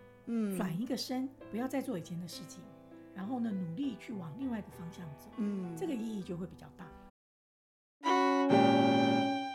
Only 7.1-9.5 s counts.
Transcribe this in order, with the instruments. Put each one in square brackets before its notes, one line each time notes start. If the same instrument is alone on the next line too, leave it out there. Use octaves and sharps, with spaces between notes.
[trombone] C#4 [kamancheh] F#4 B5
[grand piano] G#1 A#2 G4 [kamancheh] G5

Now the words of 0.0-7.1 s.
嗯，转一个身，不要再做以前的事情。然后呢，努力去往另外一个方向走，嗯，这个意义就会比较大。